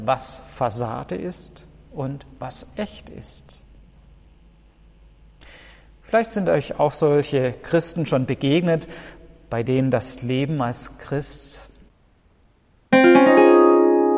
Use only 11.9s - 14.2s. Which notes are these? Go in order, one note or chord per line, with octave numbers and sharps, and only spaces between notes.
C4
F4
C#4
D#4
G#4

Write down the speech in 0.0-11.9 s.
was Fassade ist und was echt ist. Vielleicht sind euch auch solche Christen schon begegnet, bei denen das Leben als Christ